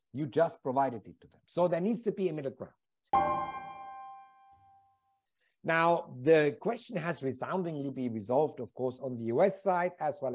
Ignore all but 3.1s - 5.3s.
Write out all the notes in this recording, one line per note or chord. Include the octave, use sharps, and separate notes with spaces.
G5 C6